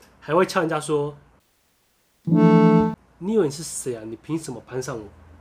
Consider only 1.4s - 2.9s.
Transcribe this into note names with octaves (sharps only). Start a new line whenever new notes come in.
E3 F3 A3 D4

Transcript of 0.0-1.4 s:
还会呛人家说